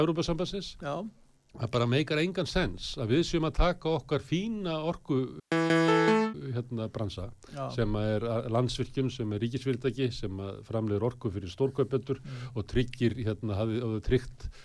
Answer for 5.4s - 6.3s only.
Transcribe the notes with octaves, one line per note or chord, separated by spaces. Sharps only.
E3
E3
A4
A3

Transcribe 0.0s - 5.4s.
Evrópasambansins Já, það bara meikar engan sens að við séum að taka okkar fína orku